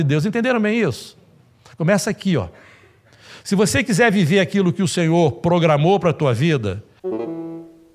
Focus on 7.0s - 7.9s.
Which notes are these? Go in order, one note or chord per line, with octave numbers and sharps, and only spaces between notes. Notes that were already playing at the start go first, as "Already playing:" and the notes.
F#3
A2
A#2
E3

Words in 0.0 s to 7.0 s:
Deus. Entenderam bem isso? Começa aqui, ó. Se você quiser viver aquilo que o Senhor programou para a tua vida,